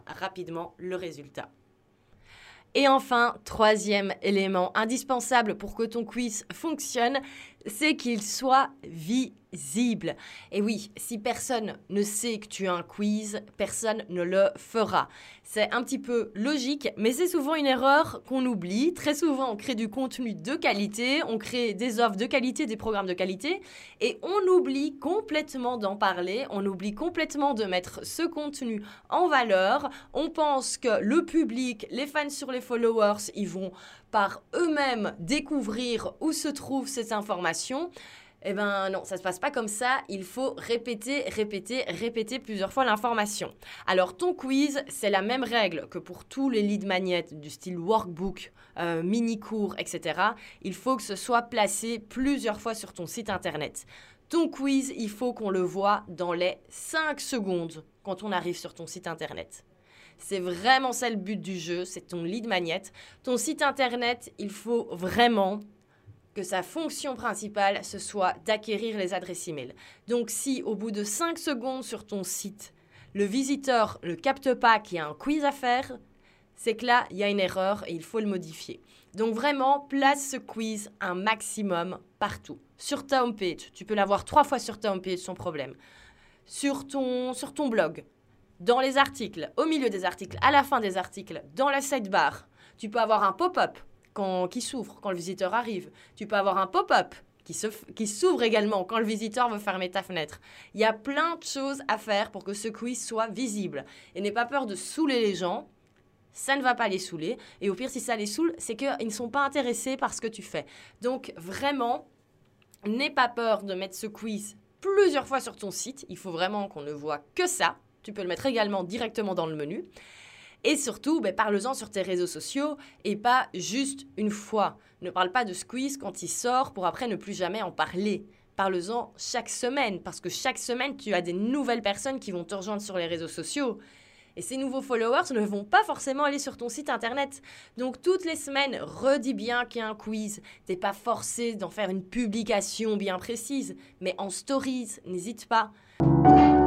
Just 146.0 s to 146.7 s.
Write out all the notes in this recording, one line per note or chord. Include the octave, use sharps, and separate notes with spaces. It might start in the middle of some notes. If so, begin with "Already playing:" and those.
Already playing: C#2 C#3 E3
D2 D3 F#5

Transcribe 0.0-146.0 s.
rapidement le résultat. Et enfin, troisième élément indispensable pour que ton quiz fonctionne, c'est qu'il soit visible. Et oui, si personne ne sait que tu as un quiz, personne ne le fera. C'est un petit peu logique, mais c'est souvent une erreur qu'on oublie. Très souvent, on crée du contenu de qualité, on crée des offres de qualité, des programmes de qualité, et on oublie complètement d'en parler, on oublie complètement de mettre ce contenu en valeur. On pense que le public, les fans sur les followers, ils vont par eux-mêmes découvrir où se trouve cette information. Eh ben non, ça se passe pas comme ça. Il faut répéter, répéter, répéter plusieurs fois l'information. Alors ton quiz, c'est la même règle que pour tous les lead magnets du style workbook, euh, mini-cours, etc. Il faut que ce soit placé plusieurs fois sur ton site internet. Ton quiz, il faut qu'on le voit dans les 5 secondes quand on arrive sur ton site internet. C'est vraiment ça le but du jeu, c'est ton lead magnet. Ton site internet, il faut vraiment que sa fonction principale, ce soit d'acquérir les adresses e-mail. Donc si au bout de 5 secondes sur ton site, le visiteur ne capte pas qu'il y a un quiz à faire, c'est que là, il y a une erreur et il faut le modifier. Donc vraiment, place ce quiz un maximum partout. Sur ta homepage, tu peux l'avoir trois fois sur ta homepage sans problème. Sur ton, sur ton blog, dans les articles, au milieu des articles, à la fin des articles, dans la sidebar, tu peux avoir un pop-up qui s'ouvre quand le visiteur arrive. Tu peux avoir un pop-up qui, qui s'ouvre également quand le visiteur veut fermer ta fenêtre. Il y a plein de choses à faire pour que ce quiz soit visible. Et n'aie pas peur de saouler les gens. Ça ne va pas les saouler. Et au pire, si ça les saoule, c'est qu'ils ne sont pas intéressés par ce que tu fais. Donc vraiment, n'aie pas peur de mettre ce quiz plusieurs fois sur ton site. Il faut vraiment qu'on ne voit que ça. Tu peux le mettre également directement dans le menu. Et surtout, ben, parle-en sur tes réseaux sociaux et pas juste une fois. Ne parle pas de Squeeze quand il sort pour après ne plus jamais en parler. Parle-en chaque semaine parce que chaque semaine, tu as des nouvelles personnes qui vont te rejoindre sur les réseaux sociaux. Et ces nouveaux followers ne vont pas forcément aller sur ton site internet. Donc toutes les semaines, redis bien qu'il y a un quiz. T'es pas forcé d'en faire une publication bien précise, mais en stories, n'hésite pas.